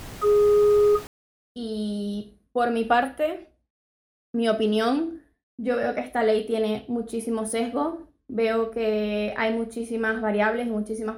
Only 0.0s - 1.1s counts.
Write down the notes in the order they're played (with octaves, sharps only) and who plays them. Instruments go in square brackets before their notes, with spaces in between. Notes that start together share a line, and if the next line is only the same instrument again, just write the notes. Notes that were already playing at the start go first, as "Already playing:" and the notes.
[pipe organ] G#4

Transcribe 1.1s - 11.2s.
Y por mi parte, mi opinión, yo veo que esta ley tiene muchísimo sesgo, veo que hay muchísimas variables y muchísimas